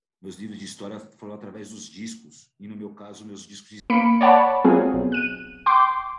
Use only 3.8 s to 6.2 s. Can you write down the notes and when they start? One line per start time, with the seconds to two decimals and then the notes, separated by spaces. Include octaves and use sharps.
3.90 A#3 B5 C#7 D7
4.21 C#5 D5 F#5 A5 B5
4.65 F#3 C4 F4 G#4
4.94 B1
5.12 F#6 D#7
5.66 G5 C6 D6